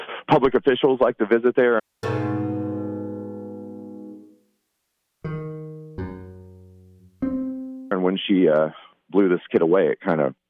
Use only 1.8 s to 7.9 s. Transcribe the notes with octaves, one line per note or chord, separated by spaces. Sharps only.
G#2 B2 A3
D#3
F#2
C4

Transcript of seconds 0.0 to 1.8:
public officials like to visit there.